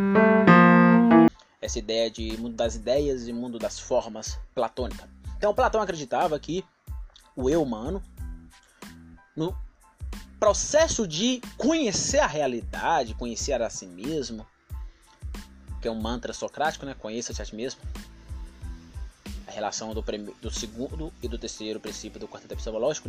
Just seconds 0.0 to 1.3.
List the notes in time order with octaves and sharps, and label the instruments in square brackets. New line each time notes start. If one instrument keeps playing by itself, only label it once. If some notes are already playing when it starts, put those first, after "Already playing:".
Already playing: [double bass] G3
[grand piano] A3
[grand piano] F3 [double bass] A#3
[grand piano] E3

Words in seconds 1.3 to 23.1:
Essa ideia de mundo das ideias e mundo das formas platônica. Então Platão acreditava que o eu humano, no processo de conhecer a realidade, conhecer a si mesmo, que é um mantra socrático, né? Conheça-te a ti mesmo. A relação do, do, segundo e do terceiro princípio do quarteto epistemológico.